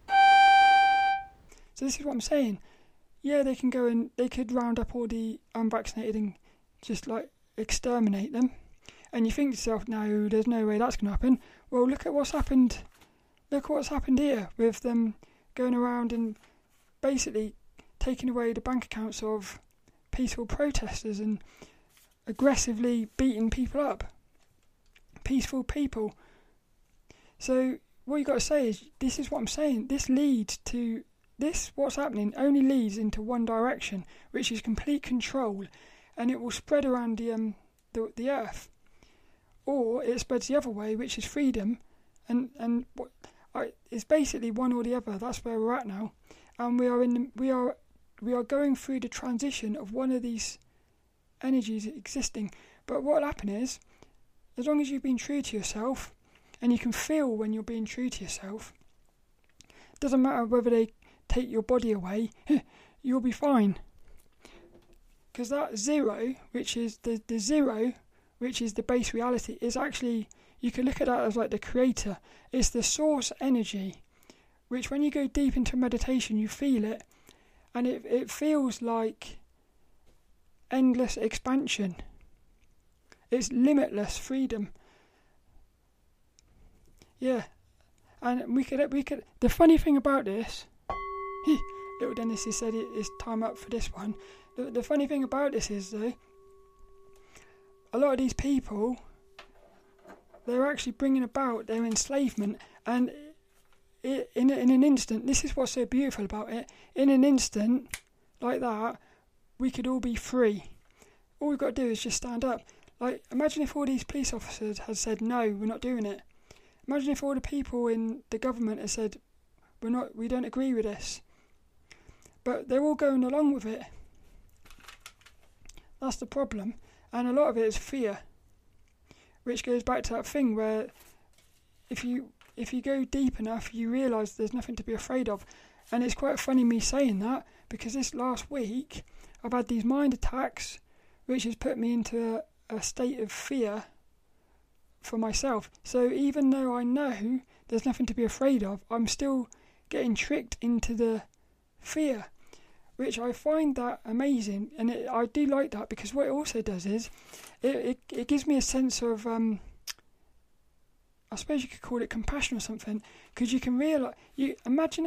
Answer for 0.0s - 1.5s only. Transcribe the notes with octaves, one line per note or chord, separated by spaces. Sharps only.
G5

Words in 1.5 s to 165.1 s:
So this is what I'm saying. Yeah, they can go and they could round up all the unvaccinated and just like exterminate them. And you think to yourself, no, there's no way that's going to happen. Well, look at what's happened look what's happened here with them going around and basically taking away the bank accounts of peaceful protesters and aggressively beating people up. Peaceful people. So what you got to say is this is what I'm saying. This leads to this what's happening only leads into one direction, which is complete control, and it will spread around the um, the, the earth, or it spreads the other way, which is freedom, and and what I, it's basically one or the other. That's where we're at now, and we are in. The, we are we are going through the transition of one of these energies existing. But what will happen is, as long as you've been true to yourself, and you can feel when you're being true to yourself, doesn't matter whether they take your body away, you'll be fine. Because that zero, which is the, the zero, which is the base reality, is actually you can look at that as like the creator. It's the source energy, which when you go deep into meditation, you feel it, and it it feels like endless expansion. It's limitless freedom. Yeah, and we could we could. The funny thing about this, little Dennis has said it's time up for this one. The, the funny thing about this is though, a lot of these people they're actually bringing about their enslavement and in, in an instant this is what's so beautiful about it in an instant like that we could all be free. All we've got to do is just stand up. Like imagine if all these police officers had said no we're not doing it. Imagine if all the people in the government had said we're not we don't agree with this. But they're all going along with it. That's the problem and a lot of it is fear which goes back to that thing where if you if you go deep enough, you realise there's nothing to be afraid of. And it's quite funny me saying that because this last week I've had these mind attacks, which has put me into a state of fear for myself. So even though I know there's nothing to be afraid of, I'm still getting tricked into the fear, which I find that amazing, and it, I do like that because what it also does is it it, it gives me a sense of um, I suppose you could call it compassion or something, because you can realize you imagine